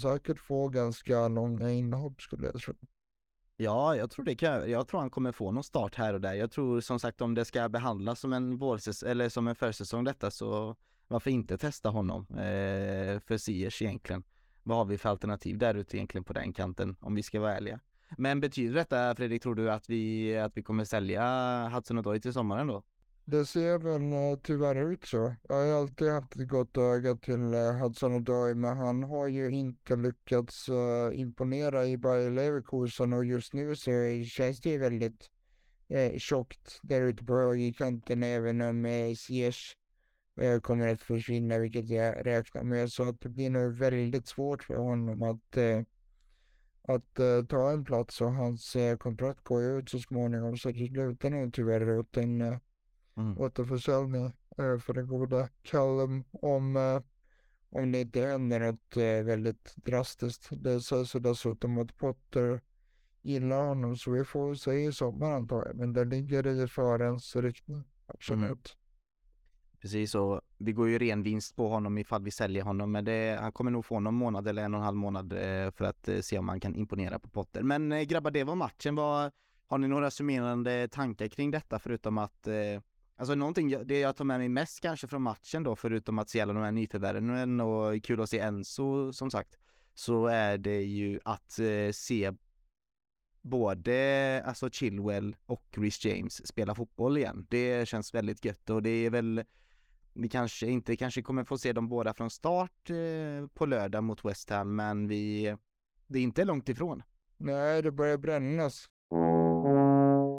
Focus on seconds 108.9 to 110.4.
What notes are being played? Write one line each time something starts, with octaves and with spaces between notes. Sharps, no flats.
E2
C#3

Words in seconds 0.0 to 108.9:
säkert få ganska långa inhopp skulle jag tro. Ja, jag tror det kan, jag tror han kommer få någon start här och där. Jag tror som sagt om det ska behandlas som en vårsäsong eller som en försäsong detta så varför inte testa honom eh, för Siers egentligen? Vad har vi för alternativ där ute egentligen på den kanten om vi ska vara ärliga? Men betyder detta Fredrik, tror du att vi, att vi kommer sälja Hudson Odoi till sommaren då? Det ser väl uh, tyvärr ut så. Jag har alltid haft ett gott öga till uh, Hudson Odoi, men han har ju inte lyckats uh, imponera i Bayer Leverkusen och just nu så känns det ju väldigt uh, tjockt där ute på högerkanten även om uh, Ziyech uh, kommer att försvinna, vilket jag räknar med. Så att det blir nog väldigt svårt för honom att att uh, ta en plats och hans uh, kontrakt går ju ut så småningom så det slutar nog tyvärr ut en uh, mm. återförsäljning eh, för den goda Callum om, eh, om det inte händer något eh, väldigt drastiskt. Det sägs dessutom att Potter gillar honom så vi får se i sommar antar jag. Men det ligger i förens riktning. Absolut. Mm. Precis, och vi går ju ren vinst på honom ifall vi säljer honom, men det, han kommer nog få någon månad eller en och en halv månad för att se om man kan imponera på Potter. Men grabbar, det var matchen. Var, har ni några summerande tankar kring detta förutom att Alltså någonting, det jag tar med mig mest kanske från matchen då, förutom att se alla de här nyförvärven och kul att se Enzo som sagt, så är det ju att eh, se både alltså Chilwell och Chris James spela fotboll igen. Det känns väldigt gött och det är väl vi kanske inte kanske kommer få se dem båda från start eh, på lördag mot West Ham, men vi, det är inte långt ifrån. Nej, det börjar brännas.